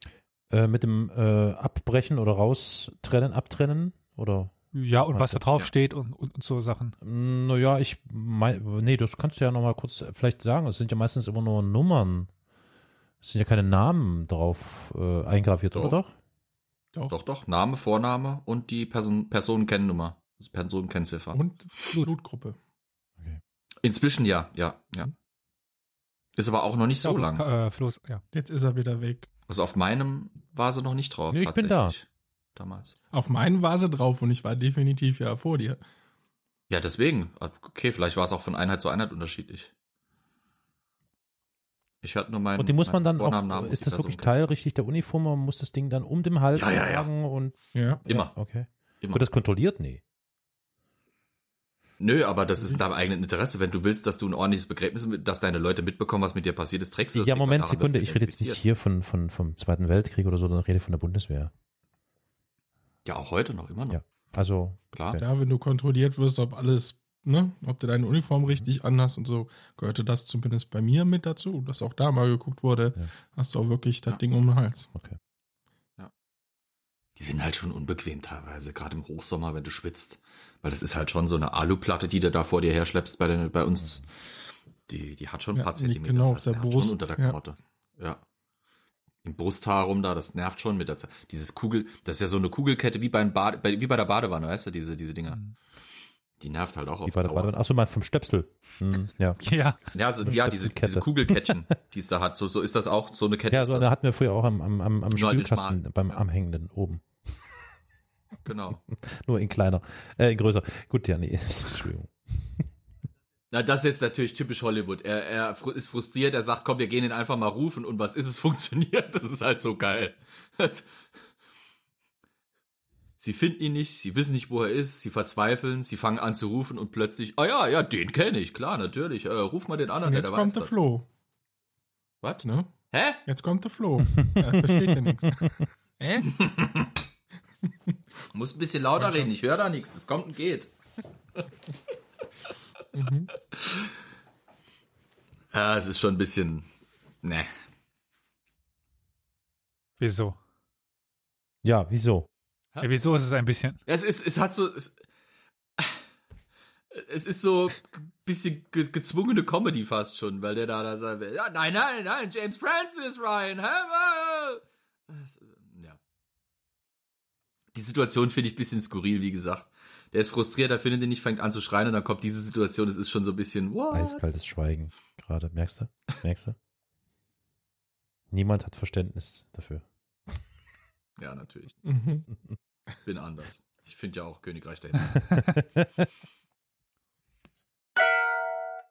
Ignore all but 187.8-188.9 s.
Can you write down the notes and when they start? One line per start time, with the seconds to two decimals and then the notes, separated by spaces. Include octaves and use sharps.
187.96 A#4 E5 F#5 F#6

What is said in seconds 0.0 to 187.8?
Äh, mit dem äh, Abbrechen oder raustrennen, abtrennen oder? Ja, und was da drauf Ja. steht und, und, und so Sachen. Naja, ich mein, nee, das kannst du ja noch mal kurz vielleicht sagen. Es sind ja meistens immer nur Nummern. Es sind ja keine Namen drauf äh, eingraviert, Doch. oder doch? Doch. Doch, doch. Name, Vorname und die Person, Personenkennnummer. Personenkennziffer. Und Blutgruppe. Inzwischen ja, ja, ja. Ist aber auch noch nicht so lang. Äh, Floß, ja. Jetzt ist er wieder weg. Also auf meinem war sie noch nicht drauf. Nee, ich bin da. Damals. Auf meinen war sie drauf und ich war definitiv ja vor dir. Ja, deswegen. Okay, vielleicht war es auch von Einheit zu Einheit unterschiedlich. Ich hatte nur meinen Und die muss man dann Vornamen, auch, Namen ist das wirklich. Teil richtig der Uniform? Man muss das Ding dann um dem Hals Ja, ja, ja. tragen und Ja. Immer, Ja, okay. immer. Wird das kontrolliert? Nee. Nö, aber das ist in deinem eigenen Interesse. Wenn du willst, dass du ein ordentliches Begräbnis, dass deine Leute mitbekommen, was mit dir passiert ist, trägst du das Ja, Ding, Moment, daran Sekunde. Ich rede jetzt nicht hier von, von, vom Zweiten Weltkrieg oder so, sondern rede von der Bundeswehr. Ja, auch heute noch, immer noch. Ja. Also, Klar. Da, wenn du kontrolliert wirst, ob alles, ne, ob du deine Uniform richtig anhast und so, gehörte das zumindest bei mir mit dazu, dass auch da mal geguckt wurde, Ja. hast du auch wirklich das Ja. Ding um den Hals. okay. Die sind halt schon unbequem teilweise, gerade im Hochsommer, wenn du schwitzt. Weil das ist halt schon so eine Aluplatte, die du da vor dir her schleppst bei, den, bei uns. Die, die hat schon ein Ja, paar liegt Zentimeter. genau auf Das der Brust, Schon unter der ja. Klamotte. Ja. Im Brusthaar rum da, das nervt schon mit der Zeit. Dieses Kugel, das ist ja so eine Kugelkette wie bei, einem Bade, bei, wie bei der Badewanne, weißt du, diese, diese Dinger. Mhm. Die nervt halt auch auf Die war, Dauer. war, achso, mal vom Stöpsel. Hm, ja. Ja, Ja, also, Eine ja, diese, diese Kugelkettchen, die es da hat. So, so ist das auch, so eine Kette. Ja, so eine hatten wir früher auch am, am, am, am halt Spülkasten beim Ja. am hängenden oben. Genau. Nur in kleiner, äh, in größer. Gut, ja, nee, Entschuldigung. Na, das ist jetzt natürlich typisch Hollywood. Er, er ist frustriert, er sagt, komm, wir gehen ihn einfach mal rufen und was ist es? Funktioniert. Das ist halt so geil. Sie finden ihn nicht, sie wissen nicht, wo er ist, sie verzweifeln, sie fangen an zu rufen und plötzlich, ah ja, ja, den kenne ich, klar, natürlich. Äh, ruf mal den Und anderen, jetzt der kommt der. Flo, Was? ne? Hä? Jetzt kommt der Flo. ja, versteht ja nichts. Hä? Muss ein bisschen lauter reden, ich höre da nichts. Es kommt und geht. Ja, es ist schon ein bisschen, ne. wieso? Ja, wieso? Ja, wieso ist es ein bisschen? Es ist, es hat so, es, es ist so ein bisschen ge gezwungene Comedy fast schon, weil der da, da sagt, ja, nein, nein, nein, James Francis, Ryan, hä? Ja. Die Situation finde ich ein bisschen skurril, wie gesagt. Der ist frustriert, er findet ihn nicht, fängt an zu schreien und dann kommt diese Situation, es ist schon so ein bisschen, what? Eiskaltes Schweigen gerade. Merkst du? Merkst du? Niemand hat Verständnis dafür. Ja, natürlich. Mhm. Bin anders. Ich finde ja auch Königreich der Himmel.